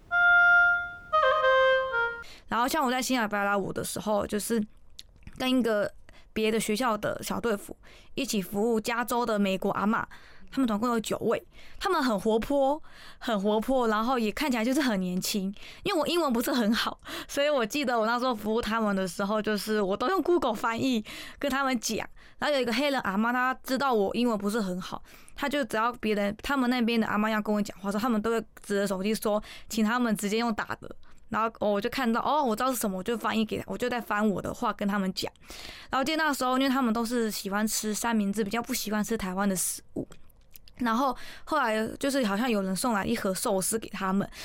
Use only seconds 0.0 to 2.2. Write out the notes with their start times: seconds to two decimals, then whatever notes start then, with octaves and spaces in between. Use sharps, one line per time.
0.12 F5
1.13 D#5
1.23 C5
1.32 D#5
1.43 C5
1.92 A#4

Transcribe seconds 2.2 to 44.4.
然后像我在新海巴拉舞的时候，就是跟一个别的学校的小队服一起服务加州的美国阿嬷。他们总共有九位，他们很活泼，很活泼，然后也看起来就是很年轻。因为我英文不是很好， 所以我记得我那时候服务他们的时候，就是我都用 Google 翻译 跟他们讲。然后有一个黑人阿妈，她知道我英文不是很好，她就只要别人他们那边的阿妈要跟我讲话，说他们都会指着手机说，请他们直接用打的。然后我就看到哦，我知道是什么，我就翻译给他，我就在翻我的话跟他们讲。然后见那时候，因为他们都是喜欢吃三明治，比较不喜欢吃台湾的食物。然后后来就是好像有人送来一盒寿司给他们，